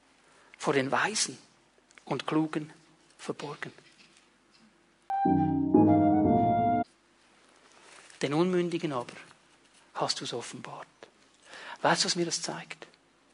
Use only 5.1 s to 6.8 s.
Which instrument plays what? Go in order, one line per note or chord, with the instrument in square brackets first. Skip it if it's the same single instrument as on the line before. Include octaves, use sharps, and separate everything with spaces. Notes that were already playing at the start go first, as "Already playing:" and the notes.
Already playing: [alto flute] G5
[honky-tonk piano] F#2 D#3 F#3
[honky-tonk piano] G#2 E3 A3 [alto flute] G#5
[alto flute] F5
F5
F#5
[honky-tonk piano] B1 A#2 F3 A3 [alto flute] F5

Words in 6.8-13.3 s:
Den Unmündigen aber hast du es offenbart. Weißt du, was mir das zeigt?